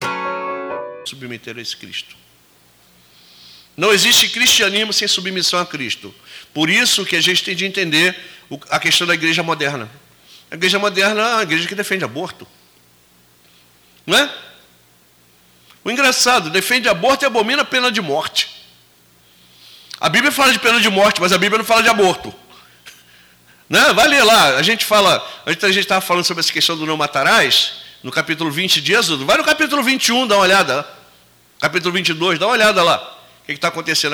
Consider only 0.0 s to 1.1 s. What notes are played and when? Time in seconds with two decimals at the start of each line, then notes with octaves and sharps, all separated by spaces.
0.02 F#3 A3 C#4 B4
0.25 C#5
0.48 C#5
0.70 B4 D5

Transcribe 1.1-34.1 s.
submeter a esse Cristo. Não existe cristianismo sem submissão a Cristo. Por isso que a gente tem de entender a questão da igreja moderna. A igreja moderna é uma igreja que defende aborto. Não é? O engraçado, defende aborto e abomina a pena de morte. A Bíblia fala de pena de morte, mas a Bíblia não fala de aborto. Né? vai ler lá. A gente fala, a gente estava falando sobre essa questão do não matarás, no capítulo 20 de Êxodo. Vai no capítulo 21, dá uma olhada. Capítulo 22, dá uma olhada lá. O que está acontecendo?